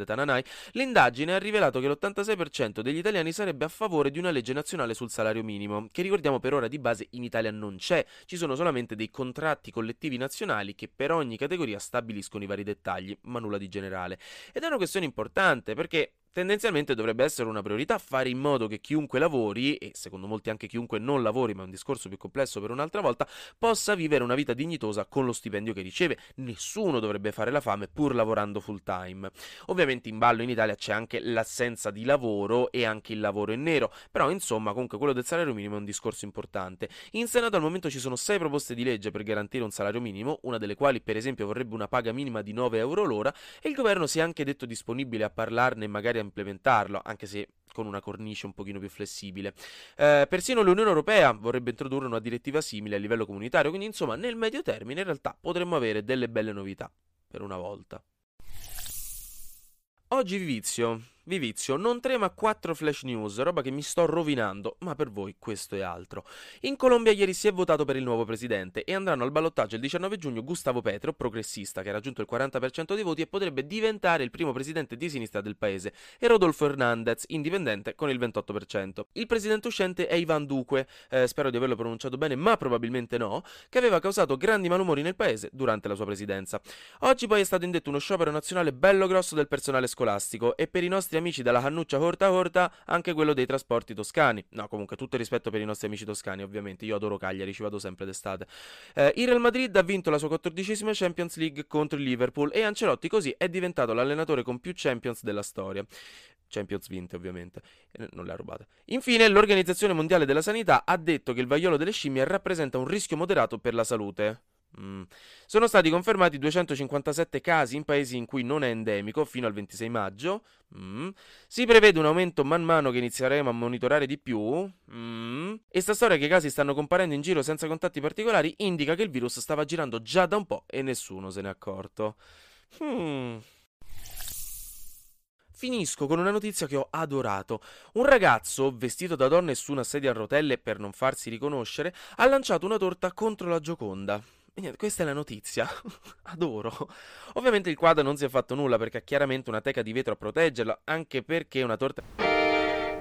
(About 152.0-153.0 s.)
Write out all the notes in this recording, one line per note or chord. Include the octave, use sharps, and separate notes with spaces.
D#4 G4 A4 A#4 D#5 F5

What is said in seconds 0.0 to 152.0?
Tananai, l'indagine ha rivelato che l'86% degli italiani sarebbe a favore di una legge nazionale sul salario minimo, che ricordiamo per ora di base in Italia non c'è, ci sono solamente dei contratti collettivi nazionali che per ogni categoria stabiliscono i vari dettagli, ma nulla di generale. Ed è una questione importante perché Tendenzialmente dovrebbe essere una priorità fare in modo che chiunque lavori, e secondo molti anche chiunque non lavori, ma è un discorso più complesso per un'altra volta, possa vivere una vita dignitosa con lo stipendio che riceve. Nessuno dovrebbe fare la fame pur lavorando full time. Ovviamente in ballo in Italia c'è anche l'assenza di lavoro e anche il lavoro in nero, però insomma comunque quello del salario minimo è un discorso importante. In Senato al momento ci sono sei proposte di legge per garantire un salario minimo, una delle quali per esempio vorrebbe una paga minima di 9 euro l'ora, e il governo si è anche detto disponibile a parlarne magari a implementarlo, anche se con una cornice un pochino più flessibile. Eh, persino l'Unione Europea vorrebbe introdurre una direttiva simile a livello comunitario, quindi insomma nel medio termine in realtà potremmo avere delle belle novità, per una volta. Oggi Vivizio. Vivizio, non 3 ma 4 flash news, roba che mi sto rovinando, ma per voi questo è altro. In Colombia ieri si è votato per il nuovo presidente e andranno al ballottaggio il 19 giugno Gustavo Petro, progressista che ha raggiunto il 40% dei voti e potrebbe diventare il primo presidente di sinistra del paese, e Rodolfo Hernandez, indipendente, con il 28%. Il presidente uscente è Ivan Duque, eh, spero di averlo pronunciato bene, ma probabilmente no, che aveva causato grandi malumori nel paese durante la sua presidenza. Oggi poi è stato indetto uno sciopero nazionale bello grosso del personale scolastico e per i nostri amici dalla Cannuccia Corta Corta anche quello dei trasporti toscani. No, comunque tutto il rispetto per i nostri amici toscani, ovviamente. Io adoro Cagliari, ci vado sempre d'estate. Eh, il Real Madrid ha vinto la sua quattordicesima Champions League contro il Liverpool e Ancelotti così è diventato l'allenatore con più Champions della storia. Champions vinte ovviamente, non le ha rubate. Infine, l'Organizzazione Mondiale della Sanità ha detto che il vaiolo delle scimmie rappresenta un rischio moderato per la salute. Mm. Sono stati confermati 257 casi in paesi in cui non è endemico fino al 26 maggio. Mm. Si prevede un aumento man mano che inizieremo a monitorare di più. Mm. E sta storia che i casi stanno comparendo in giro senza contatti particolari indica che il virus stava girando già da un po' e nessuno se n'è accorto. Hmm. Finisco con una notizia che ho adorato. Un ragazzo, vestito da donna e su una sedia a rotelle per non farsi riconoscere, ha lanciato una torta contro la Gioconda. Niente, questa è la notizia. Adoro. Ovviamente il quadro non si è fatto nulla perché ha chiaramente una teca di vetro a proteggerlo, anche perché una torta